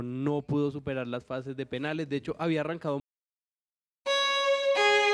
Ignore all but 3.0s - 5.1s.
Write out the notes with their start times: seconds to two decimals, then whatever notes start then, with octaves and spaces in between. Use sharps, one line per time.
4.07 C#5
4.75 G#4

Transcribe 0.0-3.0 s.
no pudo superar las fases de penales. De hecho, había arrancado